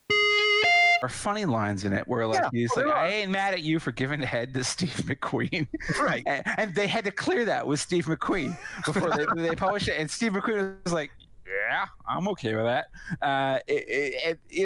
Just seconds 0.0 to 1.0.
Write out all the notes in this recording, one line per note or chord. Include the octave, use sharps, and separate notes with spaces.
G#4
F5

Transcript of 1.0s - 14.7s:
are funny lines in it where like Yeah, he's well, like. "I ain't mad at you for giving the head to Steve McQueen," Right. and, and they had to clear that with Steve McQueen before they, they published it. And Steve McQueen was like, "Yeah, I'm okay with that." Uh, it, it, it, you